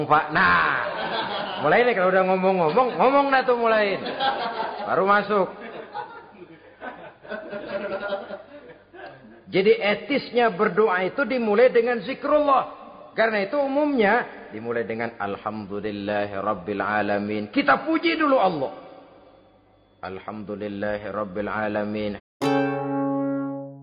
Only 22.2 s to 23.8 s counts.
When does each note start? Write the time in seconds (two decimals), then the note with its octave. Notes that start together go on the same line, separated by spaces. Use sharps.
22.42 C#3 C#4 A4 G5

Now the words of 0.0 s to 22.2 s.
Pak. Nah, mulai nih kalau udah ngomong-ngomong, ngomong dah tuh mulai. Baru masuk. Jadi etisnya berdoa itu dimulai dengan zikrullah. Karena itu umumnya dimulai dengan Alhamdulillah Rabbil Alamin. Kita puji dulu Allah. Alhamdulillah Rabbil Alamin.